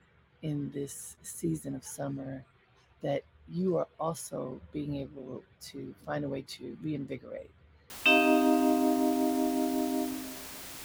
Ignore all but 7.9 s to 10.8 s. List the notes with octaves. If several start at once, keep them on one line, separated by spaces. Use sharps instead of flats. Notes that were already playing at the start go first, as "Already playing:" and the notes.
C4 D#4 G4 D#5 F5 A#5